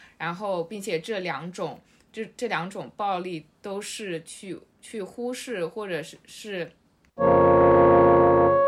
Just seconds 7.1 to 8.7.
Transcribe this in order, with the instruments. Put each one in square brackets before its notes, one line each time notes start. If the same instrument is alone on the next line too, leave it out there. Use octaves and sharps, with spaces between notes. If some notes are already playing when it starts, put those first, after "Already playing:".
[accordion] F2 C#3 F3 A#3 C#5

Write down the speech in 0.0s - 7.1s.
然后，并且这两种，这这两种暴力都是去去忽视或者是是